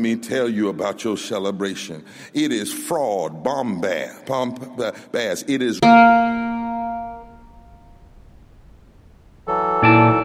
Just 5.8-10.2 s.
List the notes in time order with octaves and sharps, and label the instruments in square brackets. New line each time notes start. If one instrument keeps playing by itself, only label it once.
[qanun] A#3
[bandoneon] E3 F#3 A4
[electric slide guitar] A#2 D5 A5 [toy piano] D#4 E4